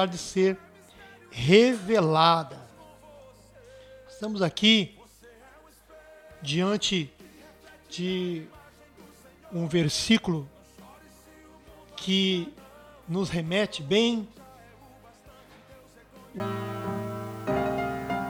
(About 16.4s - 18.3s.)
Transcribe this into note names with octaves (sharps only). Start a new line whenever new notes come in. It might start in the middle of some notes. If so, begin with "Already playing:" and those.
Already playing: A2 G3 D#5
A2 G3
D2 C3 G3 D#5
F5
D#5
F5
C3 G3 F5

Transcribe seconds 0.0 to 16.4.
há de ser revelada. Estamos aqui diante de um versículo que nos remete bem o